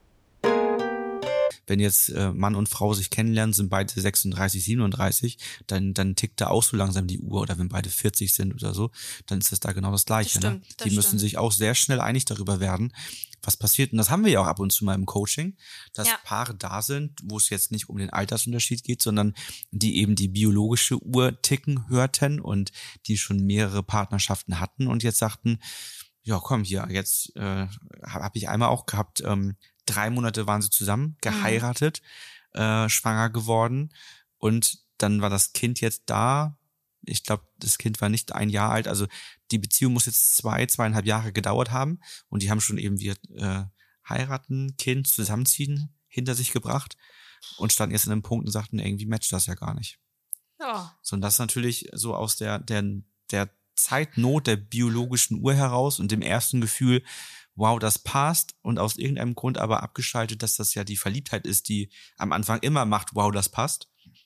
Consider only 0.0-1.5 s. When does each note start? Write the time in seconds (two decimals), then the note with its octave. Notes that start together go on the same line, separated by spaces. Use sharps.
0.44 G#3 A#3 B3 G#4 A#4 G#5
0.79 G4
1.22 D4 C5